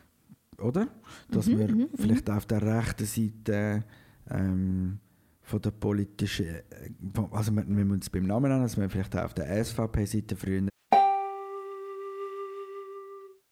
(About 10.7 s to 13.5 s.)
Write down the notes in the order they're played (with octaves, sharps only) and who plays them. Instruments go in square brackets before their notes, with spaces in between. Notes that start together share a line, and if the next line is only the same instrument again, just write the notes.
[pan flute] G4 [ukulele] G5